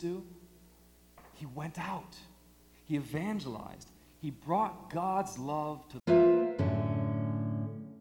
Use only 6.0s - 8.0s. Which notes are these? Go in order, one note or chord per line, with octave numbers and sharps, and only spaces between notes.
A#3 F4 B4 C5 E5
F#2 A2 D3 C#4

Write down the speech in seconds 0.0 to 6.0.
do? He went out, he evangelized, he brought God's love to